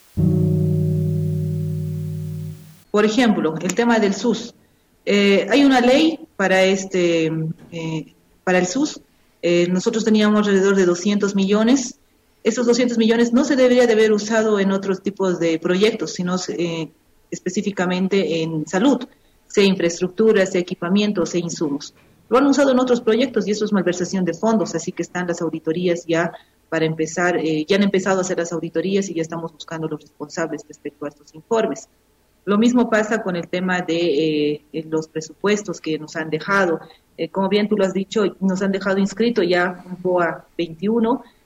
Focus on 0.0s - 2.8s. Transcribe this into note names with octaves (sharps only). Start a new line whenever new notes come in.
G2 D#3 F#3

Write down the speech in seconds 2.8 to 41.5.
Por ejemplo, el tema del SUS. Eh, hay una ley para este para el SUS. nosotros teníamos alrededor de 200 millones. Esos 200 millones no se debería de haber usado en otros tipos de proyectos, sino específicamente en salud, sea infraestructura, sea equipamiento, sea insumos. Lo han usado en otros proyectos y eso es malversación de fondos, así que están las auditorías ya para empezar, eh, ya han empezado a hacer las auditorías y ya estamos buscando los responsables respecto a estos informes. Lo mismo pasa con el tema de eh, los presupuestos que nos han dejado. Eh, como bien tú lo has dicho, nos han dejado inscrito ya un BOA 21,